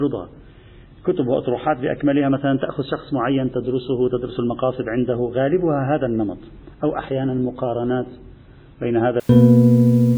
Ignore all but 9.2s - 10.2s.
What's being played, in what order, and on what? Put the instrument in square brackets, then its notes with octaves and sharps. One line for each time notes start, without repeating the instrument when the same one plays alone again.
[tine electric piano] B2 A#3 B4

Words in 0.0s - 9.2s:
رضا. كتب وأطروحات بأكملها مثلا تأخذ شخص معين تدرسه تدرس المقاصد عنده غالبها هذا النمط. أو أحيانا مقارنات بين هذا